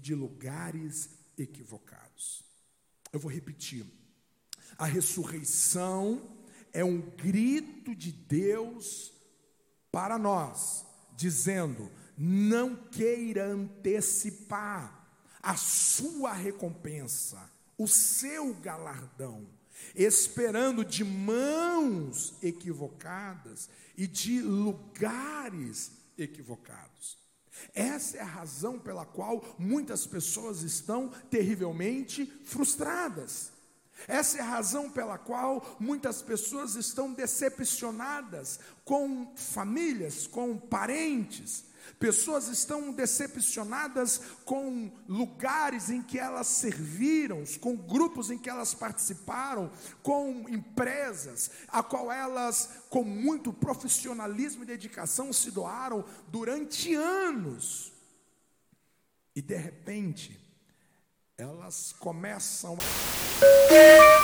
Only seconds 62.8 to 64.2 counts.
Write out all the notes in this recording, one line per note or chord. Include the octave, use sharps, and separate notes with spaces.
C#5
E4 D#5
D6 D7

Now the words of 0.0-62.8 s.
de lugares equivocados. Eu vou repetir. A ressurreição é um grito de Deus para nós, dizendo: não queira antecipar a sua recompensa, o seu galardão, esperando de mãos equivocadas e de lugares equivocados. Essa é a razão pela qual muitas pessoas estão terrivelmente frustradas. Essa é a razão pela qual muitas pessoas estão decepcionadas com famílias, com parentes, Pessoas estão decepcionadas com lugares em que elas serviram, com grupos em que elas participaram, com empresas a qual elas, com muito profissionalismo e dedicação, se doaram durante anos. E de repente, elas começam